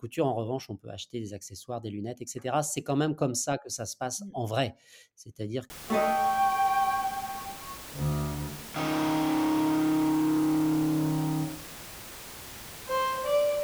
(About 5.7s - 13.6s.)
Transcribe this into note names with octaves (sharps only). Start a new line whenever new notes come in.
A3 A4 D#5 G5 C#6
D2
D#3 C#4 D#4
C5
D5